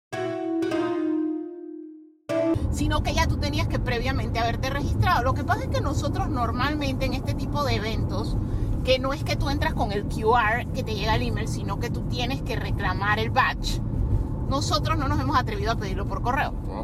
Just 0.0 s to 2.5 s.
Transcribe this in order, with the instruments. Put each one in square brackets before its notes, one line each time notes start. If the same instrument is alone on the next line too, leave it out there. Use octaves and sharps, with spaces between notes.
[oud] E4 F#4
F#4
D#4 F4
D4 E4